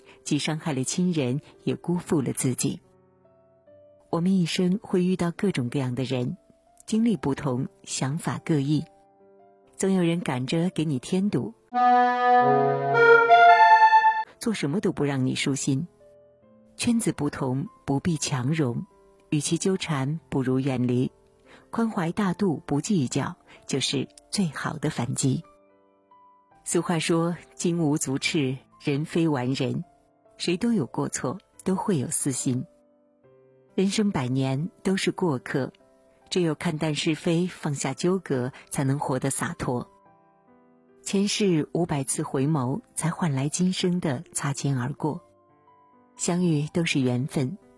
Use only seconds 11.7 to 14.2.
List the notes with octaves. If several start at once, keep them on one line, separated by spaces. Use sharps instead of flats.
B3
C#3
A#4
F5
A5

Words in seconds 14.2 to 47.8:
做什么都不让你舒心，圈子不同不必强融，与其纠缠不如远离，宽怀大度不计较就是最好的反击。俗话说：“金无足赤，人非完人。”谁都有过错，都会有私心。人生百年都是过客，只有看淡是非，放下纠葛，才能活得洒脱。前世五百次回眸，才换来今生的擦肩而过。相遇都是缘分，